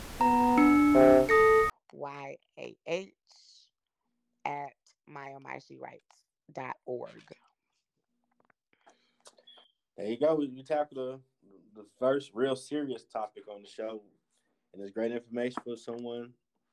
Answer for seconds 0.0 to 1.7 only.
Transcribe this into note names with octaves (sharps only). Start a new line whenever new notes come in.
B3 A#5
D4 E6 C#7
C3
A4 D#6 A#6 C#7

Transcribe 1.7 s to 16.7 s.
Y A H at myomyshewrites.org. There you go. We, we tackled the, the first real serious topic on the show. And it's great information for someone